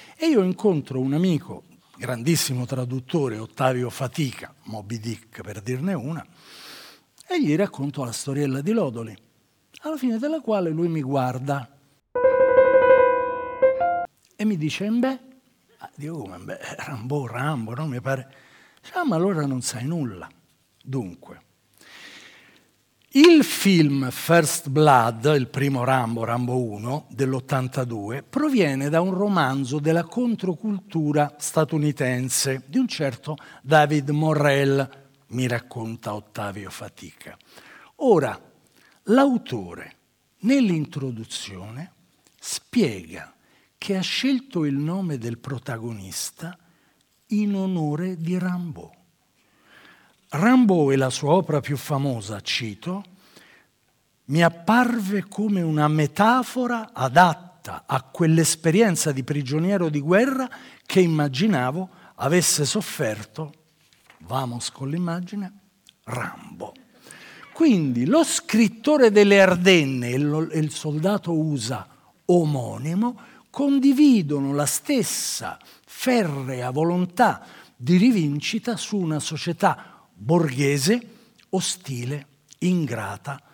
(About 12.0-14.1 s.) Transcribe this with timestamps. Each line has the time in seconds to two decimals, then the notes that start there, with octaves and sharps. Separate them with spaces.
12.15 B4
12.24 C5
12.32 B4
12.40 C5
12.48 B4
12.57 C5
12.65 B4
12.74 C5
12.82 B4
12.90 C5
12.98 B4
13.62 C5
13.80 F5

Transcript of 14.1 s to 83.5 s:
e mi dice, beh, ah, dico come, beh, Rambo, Rambo, no? Mi pare, ah, ma allora non sai nulla. Dunque, il film First Blood, il primo Rambo, Rambo 1, dell'82, proviene da un romanzo della controcultura statunitense di un certo David Morrell, mi racconta Ottavio Fatica. Ora, l'autore, nell'introduzione, spiega che ha scelto il nome del protagonista in onore di Rambo. Rambo e la sua opera più famosa, cito, mi apparve come una metafora adatta a quell'esperienza di prigioniero di guerra che immaginavo avesse sofferto, vamos con l'immagine, Rambo. Quindi lo scrittore delle Ardenne e il soldato USA omonimo condividono la stessa ferrea volontà di rivincita su una società borghese, ostile, ingrata,